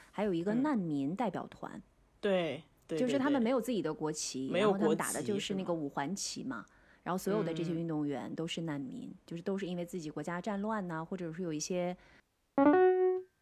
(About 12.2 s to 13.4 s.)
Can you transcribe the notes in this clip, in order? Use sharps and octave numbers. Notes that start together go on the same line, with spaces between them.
C#4
D4
F#4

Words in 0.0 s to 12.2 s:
还有一个难民代表团，对，对就是他们没有有自己的国旗，没有国然后他们打的就是那个五环旗嘛。然后所有的这些嗯运动员都是难民，就是都是因为自己国家战乱呐、或者是有一些